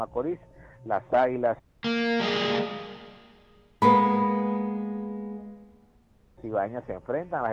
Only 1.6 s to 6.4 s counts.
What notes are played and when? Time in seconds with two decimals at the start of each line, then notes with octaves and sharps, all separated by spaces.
1.84 A#3
2.20 G3 G#3 A#3 G#4
3.82 G#3 A#3 B3 B4 B5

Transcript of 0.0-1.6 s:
Macorís. Las águilas